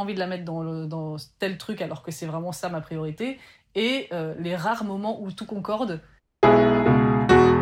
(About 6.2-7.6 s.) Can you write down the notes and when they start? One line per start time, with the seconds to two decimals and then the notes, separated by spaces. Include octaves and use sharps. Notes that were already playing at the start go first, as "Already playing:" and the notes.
6.43 B1 B2 G#3 B3 E4 G#4
6.86 C#2 B2 G#3
7.29 E1 E2 B2 G#3 F#4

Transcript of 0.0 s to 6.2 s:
envie de la mettre dans, le, dans tel truc alors que c'est vraiment ça ma priorité, et euh, les rares moments où tout concorde